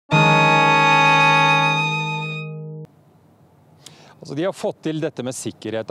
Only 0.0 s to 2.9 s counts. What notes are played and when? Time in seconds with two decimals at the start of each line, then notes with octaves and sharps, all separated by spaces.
0.12 D#3 G#3 C#4 A5 D#6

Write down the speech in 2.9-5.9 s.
Altså, de har fått til dette med sikkerhet.